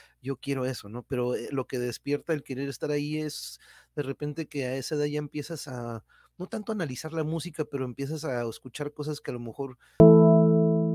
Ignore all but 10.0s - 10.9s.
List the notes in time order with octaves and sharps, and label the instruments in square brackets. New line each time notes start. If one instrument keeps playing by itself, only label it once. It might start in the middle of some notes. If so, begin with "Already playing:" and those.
Already playing: [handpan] E3 A3 E4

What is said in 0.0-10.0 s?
yo quiero eso, ¿no? Pero eh, lo que despierta el querer estar ahí es de repente que a esa edad ya empiezas a, no tanto analizar la música, pero empiezas a escuchar cosas que a lo mejor